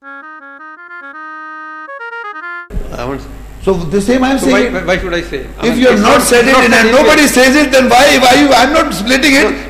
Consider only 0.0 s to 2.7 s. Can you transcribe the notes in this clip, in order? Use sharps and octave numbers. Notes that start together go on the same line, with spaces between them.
C#4
D#4
C#4
D#4
F4
F4
C#4
D#4
C#5
A#4
A#4
G#4
D#4
F4